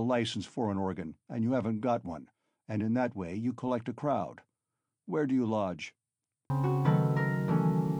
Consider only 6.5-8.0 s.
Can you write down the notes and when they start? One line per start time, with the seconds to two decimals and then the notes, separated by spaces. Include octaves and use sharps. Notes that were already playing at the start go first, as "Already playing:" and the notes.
Already playing: C#3 C4
6.64 F#4
6.85 D#3 F#3 A3 B4
7.16 A#4
7.48 E3 A3 C#4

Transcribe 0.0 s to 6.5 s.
license for an organ, and you haven't got one, and in that way you collect a crowd. Where do you lodge?"